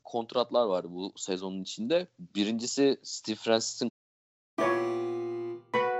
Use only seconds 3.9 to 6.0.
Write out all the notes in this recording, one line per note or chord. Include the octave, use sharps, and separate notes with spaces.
A#2 B3 E4 G4 C#5
F#4 B4 B5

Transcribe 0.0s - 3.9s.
kontratlar var bu sezonun içinde. Birincisi Steve Francis'in